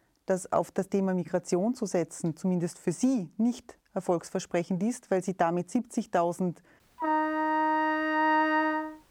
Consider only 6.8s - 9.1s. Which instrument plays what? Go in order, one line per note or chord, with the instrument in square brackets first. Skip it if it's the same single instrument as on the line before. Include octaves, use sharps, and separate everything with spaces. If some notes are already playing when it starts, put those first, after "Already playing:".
[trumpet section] D#4 A#5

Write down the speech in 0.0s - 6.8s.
dass auf das Thema Migration zu setzen, zumindest für sie nicht erfolgsversprechend ist, weil sie damit 70.000